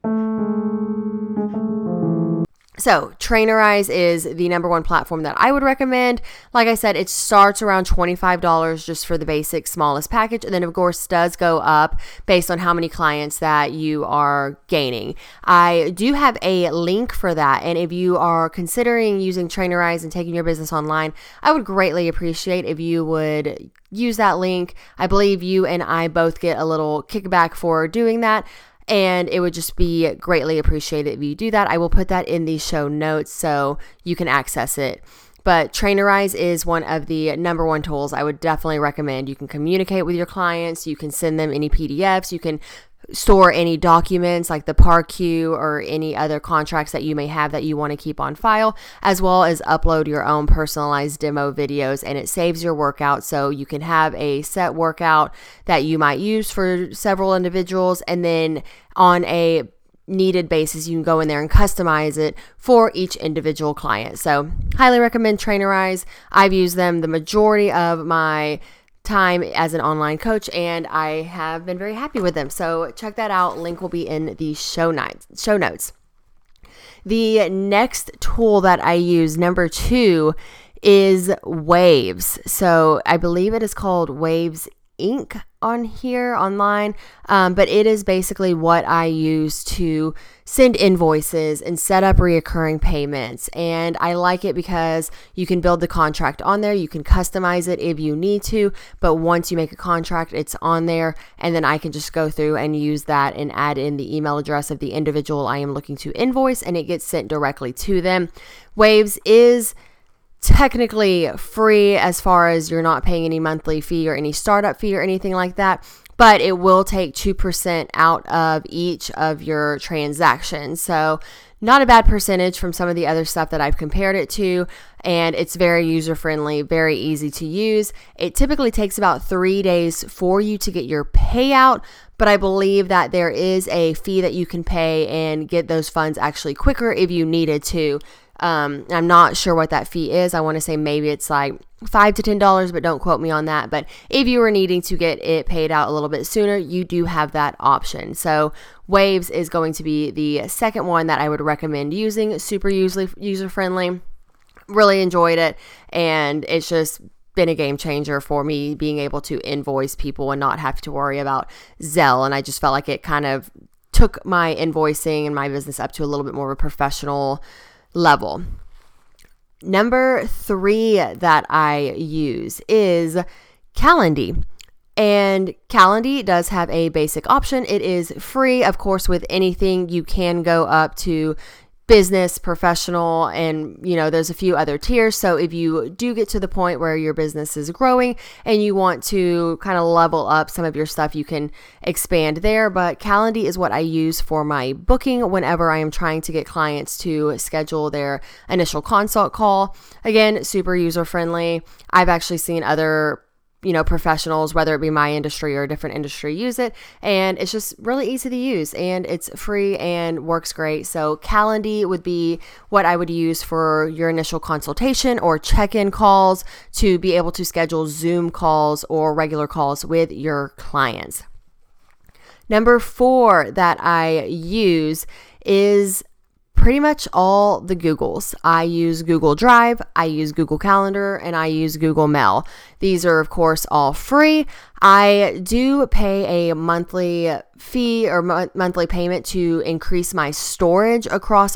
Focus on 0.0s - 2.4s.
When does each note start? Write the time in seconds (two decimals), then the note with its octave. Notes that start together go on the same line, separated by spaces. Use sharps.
0.04 A3
0.38 G#3
1.36 G#3
1.54 A3
1.69 G#3
1.86 F3
2.02 E3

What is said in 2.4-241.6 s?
So, Trainerize is the number one platform that I would recommend. Like I said, it starts around $25 just for the basic smallest package. And then, of course, does go up based on how many clients that you are gaining. I do have a link for that. And if you are considering using Trainerize and taking your business online, I would greatly appreciate if you would use that link. I believe you and I both get a little kickback for doing that and it would just be greatly appreciated if you do that. I will put that in the show notes so you can access it. But Trainerize is one of the number one tools I would definitely recommend. You can communicate with your clients, you can send them any PDFs, you can store any documents like the PAR-Q or any other contracts that you may have that you want to keep on file, as well as upload your own personalized demo videos. And it saves your workout so you can have a set workout that you might use for several individuals. And then on a needed basis, you can go in there and customize it for each individual client. So, highly recommend Trainerize. I've used them the majority of my time as an online coach and I have been very happy with them. So check that out. Link will be in the show notes. Show notes. The next tool that I use, number two, is Waves. So I believe it is called Waves Inc. on here online, um, but it is basically what I use to send invoices and set up reoccurring payments. And I like it because you can build the contract on there, you can customize it if you need to, but once you make a contract, it's on there, and then I can just go through and use that and add in the email address of the individual I am looking to invoice, and it gets sent directly to them. Waves is technically free as far as you're not paying any monthly fee or any startup fee or anything like that, but it will take 2% out of each of your transactions. So, not a bad percentage from some of the other stuff that I've compared it to, and it's very user friendly, very easy to use. It typically takes about three days for you to get your payout, but I believe that there is a fee that you can pay and get those funds actually quicker if you needed to. Um, I'm not sure what that fee is. I want to say maybe it's like five to ten dollars, but don't quote me on that. But if you were needing to get it paid out a little bit sooner, you do have that option. So Waves is going to be the second one that I would recommend using. Super user friendly. Really enjoyed it, and it's just been a game changer for me being able to invoice people and not have to worry about Zelle. And I just felt like it kind of took my invoicing and my business up to a little bit more of a professional level. Number three that I use is Calendly. And Calendly does have a basic option. It is free, of course, with anything. You can go up to business, professional, and you know, there's a few other tiers. So if you do get to the point where your business is growing and you want to kind of level up some of your stuff, you can expand there. But Calendly is what I use for my booking whenever I am trying to get clients to schedule their initial consult call. Again, super user friendly. I've actually seen other you know, professionals, whether it be my industry or a different industry, use it. And it's just really easy to use and it's free and works great. So, Calendly would be what I would use for your initial consultation or check in calls to be able to schedule Zoom calls or regular calls with your clients. Number four that I use is pretty much all the Googles. I use Google Drive, I use Google Calendar, and I use Google Mail. These are, of course, all free. I do pay a monthly fee or mo- monthly payment to increase my storage across